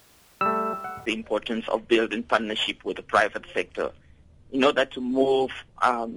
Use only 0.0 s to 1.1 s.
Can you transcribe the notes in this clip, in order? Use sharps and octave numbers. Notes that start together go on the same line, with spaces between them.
G3 A3 E6
F#5